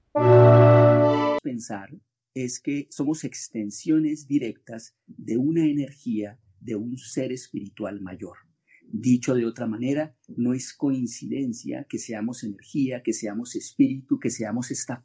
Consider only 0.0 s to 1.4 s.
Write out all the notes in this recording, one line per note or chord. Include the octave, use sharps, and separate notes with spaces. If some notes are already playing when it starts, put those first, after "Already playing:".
A#2 D4 F#4 E5
A4 D5 B5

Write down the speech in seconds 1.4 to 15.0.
pensar es que somos extensiones directas de una energía de un ser espiritual mayor. Dicho de otra manera, no es coincidencia que seamos energía, que seamos espíritu, que seamos esta